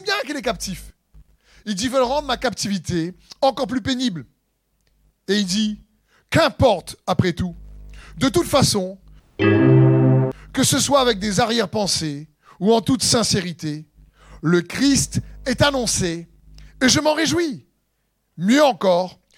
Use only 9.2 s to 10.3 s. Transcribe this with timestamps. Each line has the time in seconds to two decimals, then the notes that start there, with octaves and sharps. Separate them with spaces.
9.39 G#2 G#3 E4 G4
9.58 C3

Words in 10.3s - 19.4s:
que ce soit avec des arrière-pensées ou en toute sincérité, le Christ est annoncé et je m'en réjouis. Mieux encore,